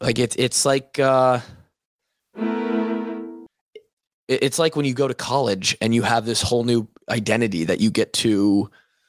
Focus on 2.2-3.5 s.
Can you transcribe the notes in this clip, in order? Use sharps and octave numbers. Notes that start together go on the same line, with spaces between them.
A3 B3 E4 A#4